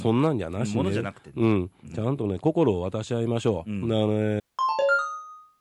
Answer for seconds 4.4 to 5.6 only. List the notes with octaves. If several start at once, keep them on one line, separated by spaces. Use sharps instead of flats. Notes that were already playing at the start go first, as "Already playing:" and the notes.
C6
A5
C#5
F6
D#6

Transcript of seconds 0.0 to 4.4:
そんなんじゃなしに、ものじゃなくてね。うん、ちゃんとね、心を渡し合いましょう、うん。